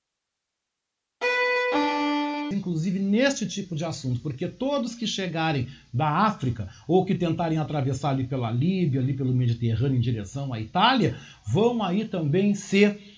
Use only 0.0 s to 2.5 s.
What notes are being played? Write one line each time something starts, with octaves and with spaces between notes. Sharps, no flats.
B4
D4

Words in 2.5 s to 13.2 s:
inclusive, neste tipo de assunto, porque todos que chegarem da África ou que tentarem atravessar ali pela Líbia, ali pelo Mediterrâneo em direção à Itália, vão aí também ser